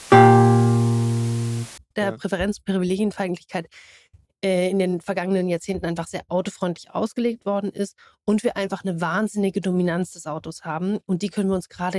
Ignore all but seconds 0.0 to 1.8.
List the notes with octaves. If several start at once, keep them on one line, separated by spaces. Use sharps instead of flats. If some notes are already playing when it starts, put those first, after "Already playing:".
A#2 G4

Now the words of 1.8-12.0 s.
der ja. Präferenz-Privilegienfeindlichkeit, in den vergangenen Jahrzehnten einfach sehr autofreundlich ausgelegt worden ist und wir einfach eine wahnsinnige Dominanz des Autos haben und die können wir uns gerade